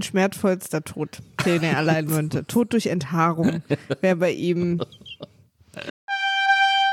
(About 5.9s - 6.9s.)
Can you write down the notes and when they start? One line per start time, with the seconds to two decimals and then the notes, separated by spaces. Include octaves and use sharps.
6.09 G5
6.48 G5